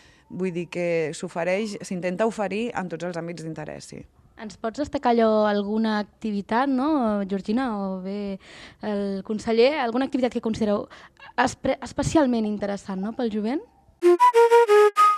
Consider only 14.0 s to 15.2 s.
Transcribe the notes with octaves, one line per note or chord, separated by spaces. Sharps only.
F4
B5
A#4
A#4
G#4
D#6